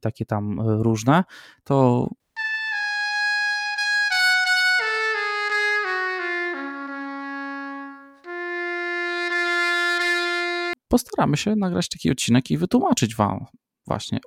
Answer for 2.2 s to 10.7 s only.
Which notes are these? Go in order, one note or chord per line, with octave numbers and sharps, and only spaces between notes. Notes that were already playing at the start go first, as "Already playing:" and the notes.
A5
G#5
G#5
F#5
F#5
A4
G#4
G#4
F#4
F4
C#4
C#4
F4
F4
F4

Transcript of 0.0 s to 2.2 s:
takie tam e, różne, to